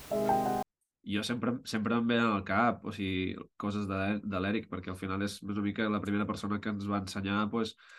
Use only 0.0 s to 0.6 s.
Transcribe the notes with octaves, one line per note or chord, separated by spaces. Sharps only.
C3 D#3 G#3 E5
G5
F#5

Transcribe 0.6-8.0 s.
jo sempre, sempre em venen al cap o sigui, coses de, de l'Eric, perquè al final és més una mica la primera persona que ens va ensenyar pues,